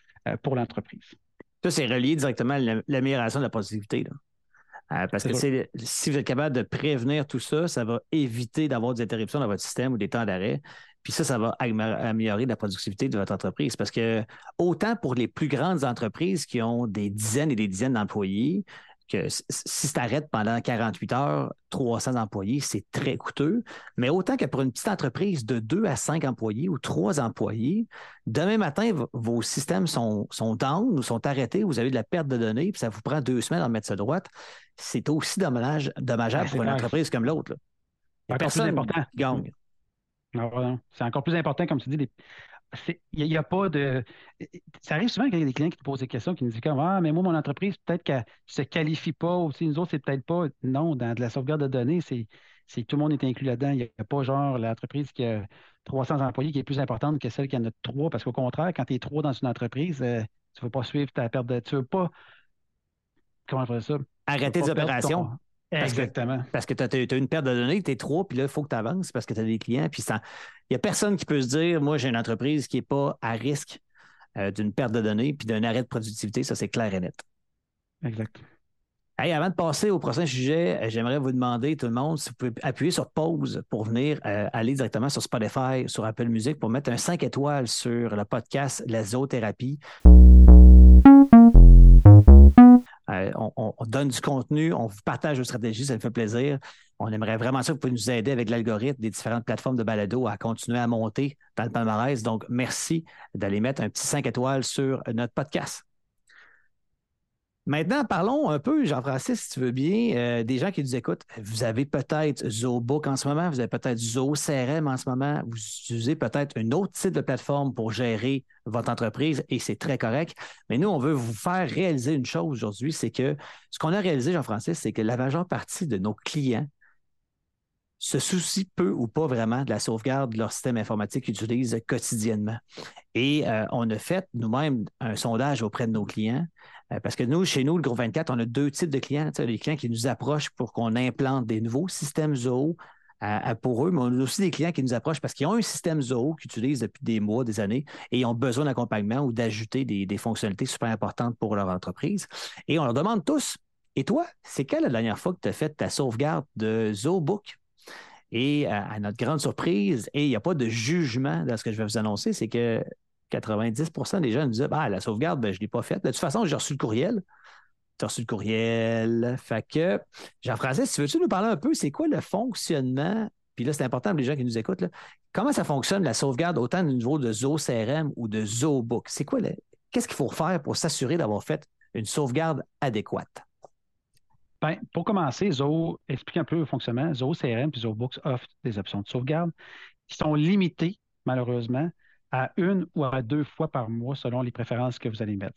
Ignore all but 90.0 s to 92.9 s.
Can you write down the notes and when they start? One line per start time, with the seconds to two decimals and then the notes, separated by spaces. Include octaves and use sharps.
90.05 B1
90.48 B1
91.05 C#4
91.33 A#3
91.54 F1
92.05 G#2
92.28 C#2
92.58 B3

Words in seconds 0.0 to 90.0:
euh, pour l'entreprise. Ça, c'est relié directement à l'amélioration de la productivité. Là. Euh, parce que si vous êtes capable de prévenir tout ça, ça va éviter d'avoir des interruptions dans votre système ou des temps d'arrêt. Puis ça, ça va améliorer la productivité de votre entreprise. Parce que autant pour les plus grandes entreprises qui ont des dizaines et des dizaines d'employés, que si tu arrêtes pendant 48 heures, 300 employés, c'est très coûteux. Mais autant que pour une petite entreprise de 2 à 5 employés ou 3 employés, demain matin, vos systèmes sont, sont down ou sont arrêtés, vous avez de la perte de données, puis ça vous prend deux semaines à mettre ça droite. C'est aussi dommage, dommageable pour une entreprise comme l'autre. Personne important. gagne. C'est encore plus important, comme tu dis, il n'y a, pas de. Ça arrive souvent qu'il y a des clients qui te posent des questions, qui nous disent comme Ah, mais moi, mon entreprise, peut-être qu'elle ne se qualifie pas, ou si nous autres, c'est peut-être pas. Non, dans de la sauvegarde de données, c'est, tout le monde est inclus là-dedans. Il n'y a, pas genre l'entreprise qui a 300 employés qui est plus importante que celle qui en a trois, parce qu'au contraire, quand tu es trois dans une entreprise, euh, tu ne veux pas suivre ta perte de. Tu ne veux pas. Comment je ça? Arrêter des opérations. Exactement. parce que tu as, une perte de données, tu es trois, puis là, il faut que tu avances parce que tu as des clients. Puis il n'y a personne qui peut se dire, moi, j'ai une entreprise qui n'est pas à risque euh, d'une perte de données puis d'un arrêt de productivité. Ça, c'est clair et net. Exact. Hey, avant de passer au prochain sujet, euh, j'aimerais vous demander, tout le monde, si vous pouvez appuyer sur pause pour venir euh, aller directement sur Spotify, sur Apple Music, pour mettre un 5 étoiles sur le podcast La zoothérapie.